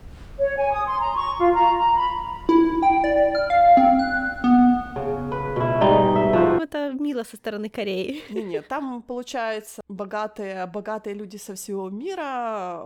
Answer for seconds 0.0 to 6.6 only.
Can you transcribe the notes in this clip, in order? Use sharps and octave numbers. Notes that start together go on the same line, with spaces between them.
C#5
G#5
D#6
C6
A#5
C#6
F4
A#5
A#5
B5
E4
G5
D5
F6
F5
C4
F#6
B3
C#3
B4
B2 E4
G#2 G3 D#4
E5
F3 F#4 C5